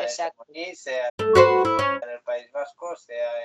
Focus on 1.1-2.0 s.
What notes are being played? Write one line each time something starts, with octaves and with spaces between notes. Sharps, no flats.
A3
F#4 B4 C5
E4
C#4